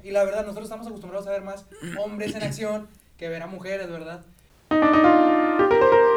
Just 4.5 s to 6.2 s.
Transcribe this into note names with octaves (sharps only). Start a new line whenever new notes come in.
D#4
D4
D#4
F4
G4
A#4
C5
A#4